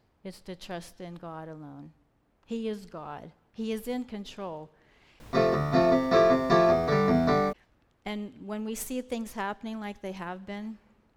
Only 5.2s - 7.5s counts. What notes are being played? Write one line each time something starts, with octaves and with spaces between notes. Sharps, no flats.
C3 F3 A3
D2
C3 F3 A3
C3
F3 A3 E4 G4
C3
F3 A3 E4 G4
E2
D3 G3
E2
D3 G3